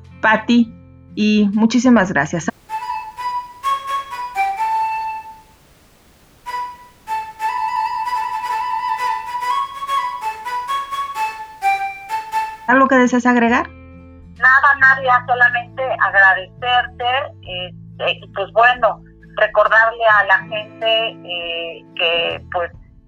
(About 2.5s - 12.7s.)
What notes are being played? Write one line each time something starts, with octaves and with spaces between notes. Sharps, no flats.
A5
B5
A5
B5
C#6
C#6
B5
G5
A5
B5
A5
A5
B5
A5
B5
A5
B5
A5
B5
A5
B5
A5
B5
A5
B5
A5
B5
A5
B5
A5
B5
B5
C#6
C#6
C#6
B5
A5
B5
C#6
C#6
A5
G5
A5
A5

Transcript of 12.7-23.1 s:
¿Algo que deseas agregar? Nada, Nadia, solamente agradecerte este, y pues bueno, recordarle a la gente eh, que pues